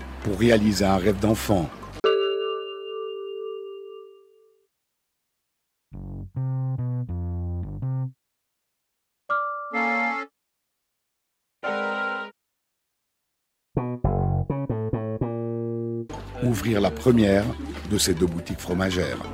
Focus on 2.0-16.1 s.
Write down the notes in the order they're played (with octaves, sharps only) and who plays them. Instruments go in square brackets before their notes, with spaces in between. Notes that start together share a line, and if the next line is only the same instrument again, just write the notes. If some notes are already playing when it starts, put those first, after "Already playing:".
[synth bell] G4 A4 D6 F7
[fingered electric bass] F#1
C3
B2
F2
G1
C3
[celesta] D5 D6 F6
[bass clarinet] A#3 [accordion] C#4 A4 [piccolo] C7
[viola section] G#3 A#4 B4 [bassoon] C4 [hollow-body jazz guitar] D5 F#5 [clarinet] F6
[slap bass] B2
F#1
C#3
A2
A2
A#2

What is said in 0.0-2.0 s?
pour réaliser un rêve d'enfant,